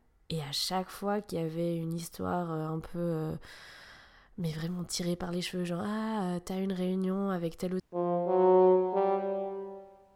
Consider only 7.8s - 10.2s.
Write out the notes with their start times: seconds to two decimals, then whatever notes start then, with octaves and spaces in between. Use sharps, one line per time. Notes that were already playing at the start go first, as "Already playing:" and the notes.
7.94 F3
8.27 F#3
8.94 G3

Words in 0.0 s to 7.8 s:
et à chaque fois qu'il y avait une histoire euh, un peu. euh, mais vraiment tirée par les cheveux, genre Ah, euh, t'as une réunion avec telle ou